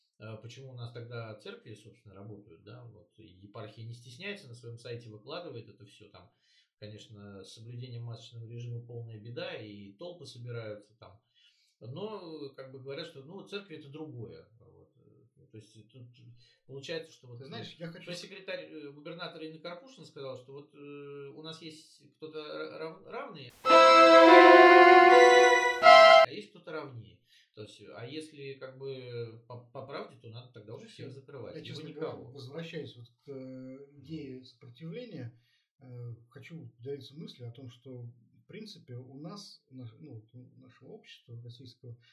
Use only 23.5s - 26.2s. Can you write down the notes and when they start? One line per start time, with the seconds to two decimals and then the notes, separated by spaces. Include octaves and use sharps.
23.67 E4 C5 E6
24.25 F4 F#4
25.10 B4 B6
25.83 E5 F5 G5 C6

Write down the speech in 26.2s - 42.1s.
а есть кто-то равнее. То есть, а если как бы по, по правде, то надо тогда уже всех закрывать. Я, честно никого. говоря, возвращаясь вот к э, идее сопротивления, э, хочу поделиться мыслью о том, что в принципе, у нас, ну, у нашего общества российского,